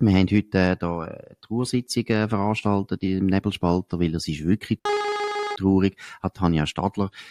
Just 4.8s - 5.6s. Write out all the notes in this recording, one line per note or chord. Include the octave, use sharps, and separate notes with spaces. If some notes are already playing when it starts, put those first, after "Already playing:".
G#4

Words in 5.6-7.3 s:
traurig. Hat Tanja Stadler